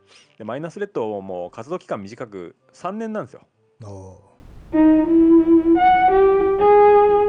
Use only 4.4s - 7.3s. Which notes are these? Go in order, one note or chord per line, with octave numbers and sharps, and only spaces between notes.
D#4
E4
F#5
G4
G#4